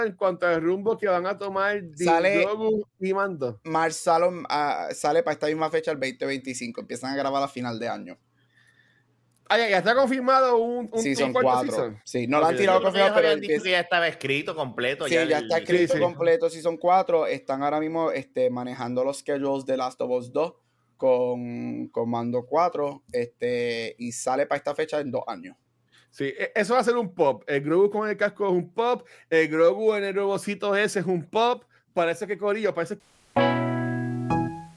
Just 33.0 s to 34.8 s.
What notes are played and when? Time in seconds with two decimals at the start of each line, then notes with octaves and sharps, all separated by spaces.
33.36 B2 B3 C#4 E4 B5
34.30 G1 E3 G#5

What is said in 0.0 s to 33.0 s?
en cuanto al rumbo que van a tomar Sale- y Mando? Marsalo ah, sale para esta misma fecha, el 2025. Empiezan a grabar a final de año. Ah, ya, ya está confirmado un, un, cuarto 4. season. Sí, no lo han tirado confirmado, pero habían dicho que ya estaba escrito completo. Sí, ya ya el- está escrito sí. completo Season 4. Están ahora mismo este, manejando los schedules de Last of Us 2 con, con Mando 4 este, y sale para esta fecha en dos años. Sí, e- eso va a ser un pop. El Grogu con el casco es un pop. El Grogu en el robocito ese es un pop. Parece que Corillo, parece